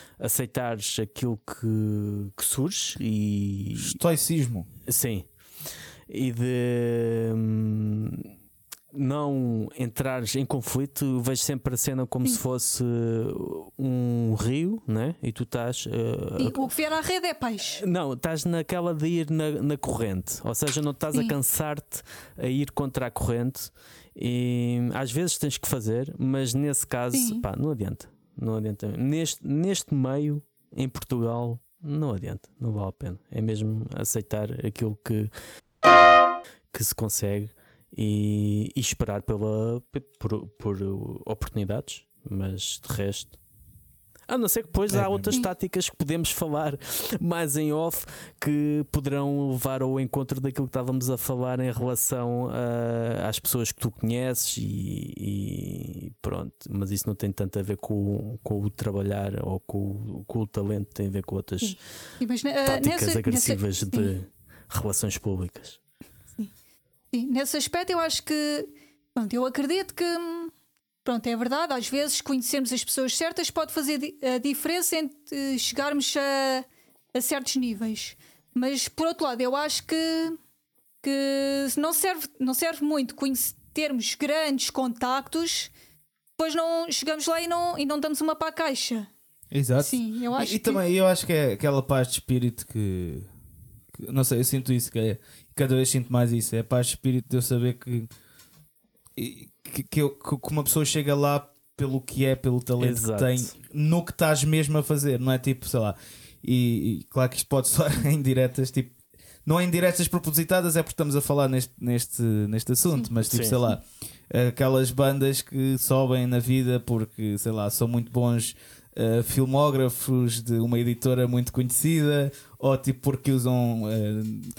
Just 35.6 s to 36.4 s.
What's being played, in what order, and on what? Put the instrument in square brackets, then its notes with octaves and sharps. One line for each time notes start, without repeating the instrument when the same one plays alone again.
[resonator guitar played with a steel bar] C4 F4 [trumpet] D#5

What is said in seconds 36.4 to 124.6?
que se consegue e, e esperar pela, por, por, oportunidades, mas de resto. A não ser que depois é, há outras táticas que podemos falar mais em off que poderão levar ao encontro daquilo que estávamos a falar em relação a, às pessoas que tu conheces e, e, pronto. Mas isso não tem tanto a ver com, com o trabalhar ou com, com o talento, tem a ver com outras. Mas, uh, táticas nessa, agressivas nessa, de relações públicas. Sim, nesse aspecto eu acho que pronto, eu acredito que pronto, é verdade, às vezes conhecermos as pessoas certas pode fazer a diferença entre chegarmos a, a certos níveis. Mas por outro lado, eu acho que, que não, serve, não serve muito termos grandes contactos, depois não chegamos lá e não, e não damos uma para a caixa. Exato. Sim, eu acho e, e que... também eu acho que é aquela paz de espírito que, não sei, eu sinto isso que é cada vez sinto mais isso. É paz de espírito de eu saber que, que, que, eu, que uma pessoa chega lá pelo que é, pelo talento Exato. que tem, no que estás mesmo a fazer, não é tipo, sei lá. E, e claro que isto pode soar em diretas, tipo, não é em diretas propositadas, é porque estamos a falar neste, neste, neste assunto, mas tipo, Sim. sei lá, aquelas bandas que sobem na vida porque, sei lá, são muito bons uh, filmógrafos de uma editora muito conhecida, ou tipo porque usam. Uh,